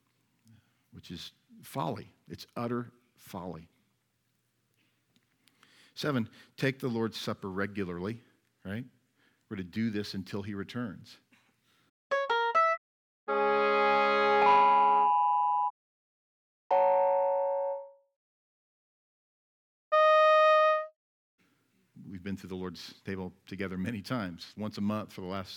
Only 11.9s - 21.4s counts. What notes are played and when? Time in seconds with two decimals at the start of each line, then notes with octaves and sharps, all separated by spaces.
12.11 C#5
12.30 A#4
12.55 E5
13.29 G#3 C#4 G#4
14.42 G#5 B5
16.71 C#5 F#5 A5 A#5
19.93 D#5